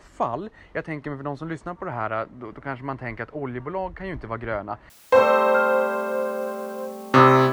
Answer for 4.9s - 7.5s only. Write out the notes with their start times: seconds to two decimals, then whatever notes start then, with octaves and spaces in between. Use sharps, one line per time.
5.12 G3 A3 C4 C5
5.55 F6
7.14 C3 E4 D5 F#5 C#6 D#6 E6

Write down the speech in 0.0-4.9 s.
fall. Jag tänker mig för de som lyssnar på det här, eh, då, då kanske man tänker att oljebolag kan ju inte vara gröna.